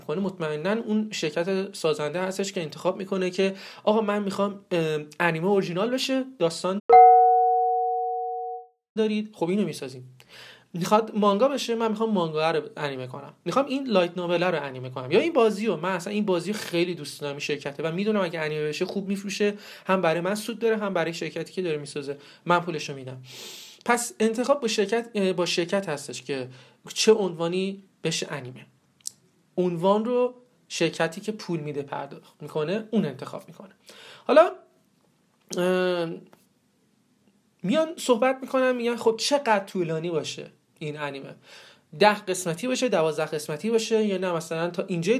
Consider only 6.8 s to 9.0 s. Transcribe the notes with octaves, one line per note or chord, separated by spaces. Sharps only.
A#4 F#5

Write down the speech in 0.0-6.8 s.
می‌کنه مطمئنا اون شرکت سازنده هستش که انتخاب می‌کنه که آقا من می‌خوام انیمه اورجینال بشه داستان